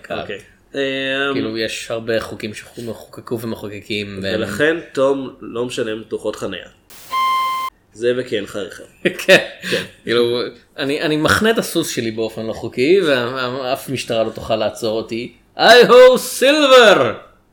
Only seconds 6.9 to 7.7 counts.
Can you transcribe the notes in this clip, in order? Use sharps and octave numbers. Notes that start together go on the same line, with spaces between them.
C6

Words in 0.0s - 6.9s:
קהל. אוקיי. אמ, כאילו יש הרבה חוקים שחוקקו ומחוקקים. ולכן תום לא משלם דוחות חניה.